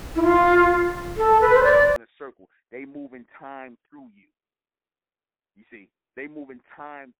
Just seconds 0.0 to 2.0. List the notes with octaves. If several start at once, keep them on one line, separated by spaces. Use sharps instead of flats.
E4
F4
A4
B4
C5
D5